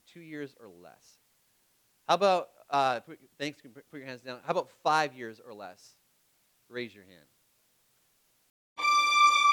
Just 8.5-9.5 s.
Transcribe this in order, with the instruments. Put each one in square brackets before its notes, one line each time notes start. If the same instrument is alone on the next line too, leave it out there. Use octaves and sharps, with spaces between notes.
[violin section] D6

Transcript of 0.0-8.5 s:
Two years or less. How about, uh, put, thanks, put your hands down. How about five years or less? Raise your hand.